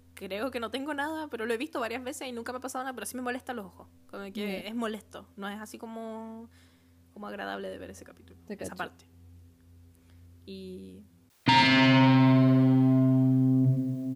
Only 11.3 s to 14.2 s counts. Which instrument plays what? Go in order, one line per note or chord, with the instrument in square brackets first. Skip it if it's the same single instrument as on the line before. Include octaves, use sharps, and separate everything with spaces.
[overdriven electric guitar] C3 A#5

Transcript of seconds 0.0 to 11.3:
creo que no tengo nada, pero lo he visto varias veces y nunca me ha pasado nada, pero sí me molesta los ojos. Como que es molesto. No es así como, como agradable de ver ese capítulo. Te esa cacho. parte. Y